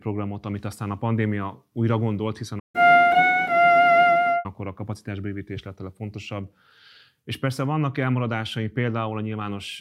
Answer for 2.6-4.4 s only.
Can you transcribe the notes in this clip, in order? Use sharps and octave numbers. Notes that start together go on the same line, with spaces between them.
F5
F#5
F5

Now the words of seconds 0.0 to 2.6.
programot, amit aztán a pandémia újra gondolt, hiszen